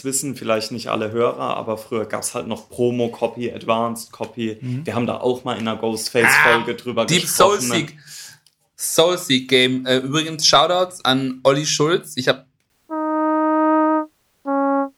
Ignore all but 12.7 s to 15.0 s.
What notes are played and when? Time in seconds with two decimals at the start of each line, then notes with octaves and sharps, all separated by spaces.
12.92 D#4
14.47 C#4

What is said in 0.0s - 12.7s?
wissen, vielleicht nicht alle Hörer, aber früher gab es halt noch Promo-Copy, Advanced-Copy. Mhm. Wir haben da auch mal in einer Ghostface-Folge ah, drüber Deep gesprochen. Deep Soulseek. Soulseek Game. Äh, übrigens Shoutouts an Olli Schulz. Ich habe